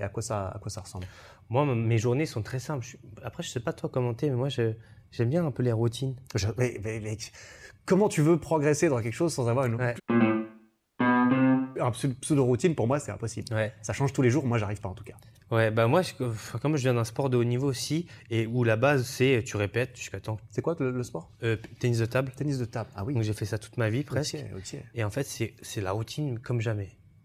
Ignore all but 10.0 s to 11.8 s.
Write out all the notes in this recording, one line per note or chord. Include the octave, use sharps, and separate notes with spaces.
A#2
A2
B2
C3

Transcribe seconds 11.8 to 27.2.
un pseudo routine Pour moi, c'est impossible. Ouais. Ça change tous les jours. Moi, j'arrive pas en tout cas. Ouais, bah moi, je- comme je viens d'un sport de haut niveau aussi, et où la base, c'est tu répètes jusqu'à temps. C'est quoi le, le sport? Euh, tennis de table. Tennis de table. Ah oui. Donc j'ai fait ça toute ma vie presque. Et en fait, c'est c'est la routine comme jamais.